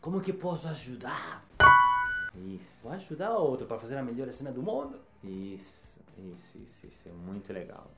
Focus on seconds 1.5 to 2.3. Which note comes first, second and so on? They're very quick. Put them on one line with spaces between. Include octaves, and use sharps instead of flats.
F#6 C#6 B5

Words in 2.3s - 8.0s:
Isso. Vou ajudar o outro para fazer a melhor cena do mundo. Isso, isso, isso, isso é muito legal.